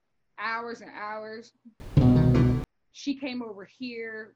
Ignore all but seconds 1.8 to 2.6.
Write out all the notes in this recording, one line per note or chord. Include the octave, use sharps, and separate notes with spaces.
C2 B2 D3
D#3
D3 E3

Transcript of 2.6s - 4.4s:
She came over here.